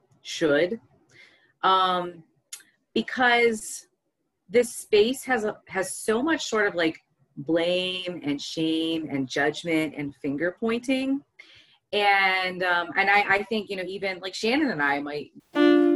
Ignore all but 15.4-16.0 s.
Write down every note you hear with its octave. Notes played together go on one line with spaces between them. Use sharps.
D4 F4